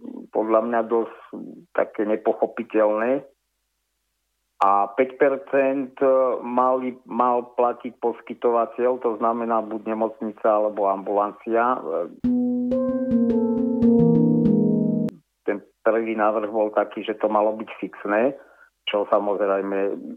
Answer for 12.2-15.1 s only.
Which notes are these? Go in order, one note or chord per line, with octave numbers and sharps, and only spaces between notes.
B3
C5
C4
A#3
A4
C4
A#3
E3
D4
G#3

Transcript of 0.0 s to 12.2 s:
podľa mňa dosť také nepochopiteľné. A 5% mali, mal platiť poskytovateľ, to znamená buď nemocnica alebo ambulancia.